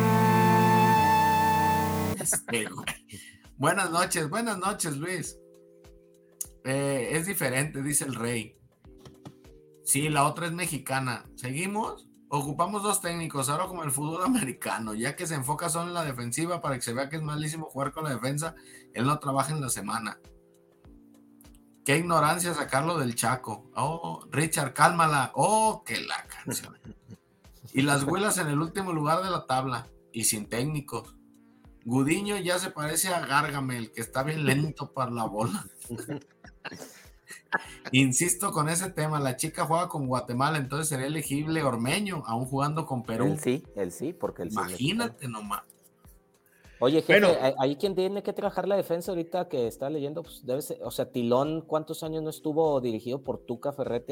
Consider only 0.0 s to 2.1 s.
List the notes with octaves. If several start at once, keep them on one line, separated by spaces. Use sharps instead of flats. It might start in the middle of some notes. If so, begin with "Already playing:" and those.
Already playing: A#2 F3 A3
A5
F#2 D#3 A3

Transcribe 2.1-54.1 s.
Este, güey. buenas noches, buenas noches, Luis. Eh, es diferente, dice el rey. Sí, la otra es mexicana. ¿Seguimos? Ocupamos dos técnicos, ahora como el fútbol americano, ya que se enfoca solo en la defensiva para que se vea que es malísimo jugar con la defensa, él no trabaja en la semana. Qué ignorancia sacarlo del Chaco. Oh, Richard, cálmala. Oh, que la canción. Y las huelas en el último lugar de la tabla y sin técnicos. Gudiño ya se parece a Gargamel, que está bien lento para la bola. Insisto con ese tema, la chica juega con Guatemala, entonces sería elegible Ormeño, aún jugando con Perú. Él sí, él sí, porque él sí. Imagínate nomás. Oye, jefe, Bueno. ahí- quien tiene que trabajar la defensa ahorita que está leyendo, pues debe ser, o sea, Tilón, ¿cuántos años no estuvo dirigido por Tuca Ferretti?